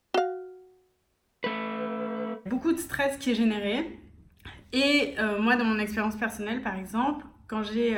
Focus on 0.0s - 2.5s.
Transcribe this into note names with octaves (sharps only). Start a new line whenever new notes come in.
F#4 F5
A3 B4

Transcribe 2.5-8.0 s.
beaucoup de stress qui est généré. Et euh, moi, dans mon expérience personnelle, par exemple, quand j'ai